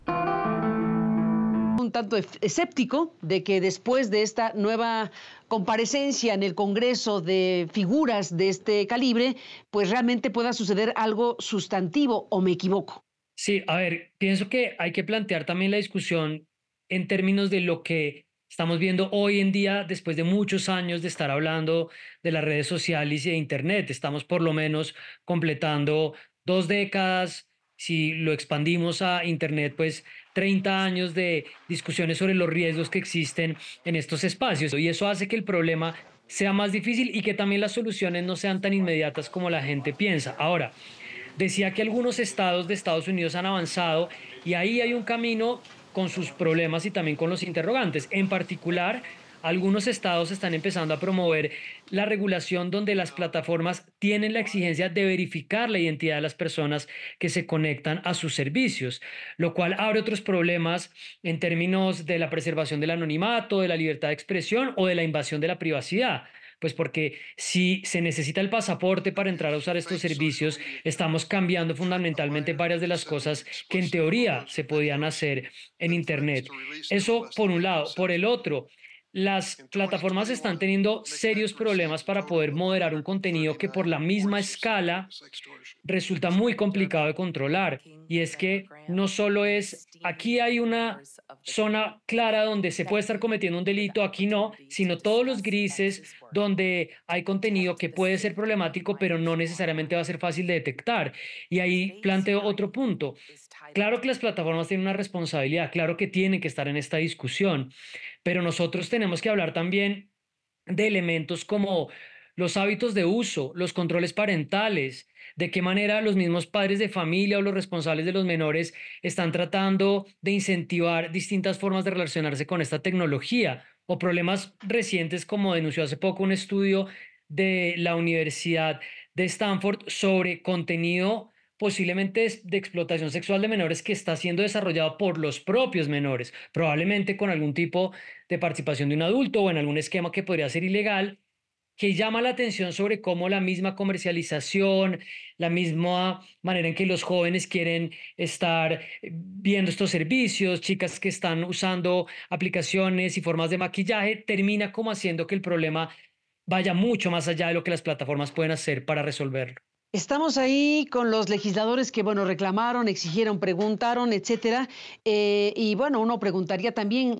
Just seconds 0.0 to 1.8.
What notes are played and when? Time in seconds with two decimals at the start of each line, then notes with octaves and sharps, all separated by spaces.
0.08 E3 F4
0.27 G4
0.45 E3 A3
0.62 A3
0.81 E3
1.17 E3
1.54 A2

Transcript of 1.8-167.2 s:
un tanto escéptico de que después de esta nueva comparecencia en el Congreso de figuras de este calibre, pues realmente pueda suceder algo sustantivo o me equivoco. Sí, a ver, pienso que hay que plantear también la discusión en términos de lo que estamos viendo hoy en día después de muchos años de estar hablando de las redes sociales y de Internet. Estamos por lo menos completando dos décadas si lo expandimos a Internet, pues 30 años de discusiones sobre los riesgos que existen en estos espacios. Y eso hace que el problema sea más difícil y que también las soluciones no sean tan inmediatas como la gente piensa. Ahora, decía que algunos estados de Estados Unidos han avanzado y ahí hay un camino con sus problemas y también con los interrogantes. En particular, algunos estados están empezando a promover la regulación donde las plataformas tienen la exigencia de verificar la identidad de las personas que se conectan a sus servicios, lo cual abre otros problemas en términos de la preservación del anonimato, de la libertad de expresión o de la invasión de la privacidad. Pues porque si se necesita el pasaporte para entrar a usar estos servicios, estamos cambiando fundamentalmente varias de las cosas que en teoría se podían hacer en Internet. Eso por un lado. Por el otro, las plataformas están teniendo serios problemas para poder moderar un contenido que por la misma escala resulta muy complicado de controlar. Y es que no solo es, aquí hay una zona clara donde se puede estar cometiendo un delito, aquí no, sino todos los grises donde hay contenido que puede ser problemático, pero no necesariamente va a ser fácil de detectar. Y ahí planteo otro punto. Claro que las plataformas tienen una responsabilidad, claro que tienen que estar en esta discusión, pero nosotros tenemos que hablar también de elementos como los hábitos de uso, los controles parentales, de qué manera los mismos padres de familia o los responsables de los menores están tratando de incentivar distintas formas de relacionarse con esta tecnología o problemas recientes como denunció hace poco un estudio de la Universidad de Stanford sobre contenido posiblemente de explotación sexual de menores que está siendo desarrollado por los propios menores, probablemente con algún tipo de participación de un adulto o en algún esquema que podría ser ilegal, que llama la atención sobre cómo la misma comercialización, la misma manera en que los jóvenes quieren estar viendo estos servicios, chicas que están usando aplicaciones y formas de maquillaje, termina como haciendo que el problema vaya mucho más allá de lo que las plataformas pueden hacer para resolverlo. Estamos ahí con los legisladores que, bueno, reclamaron, exigieron, preguntaron, etcétera. Eh, y bueno, uno preguntaría también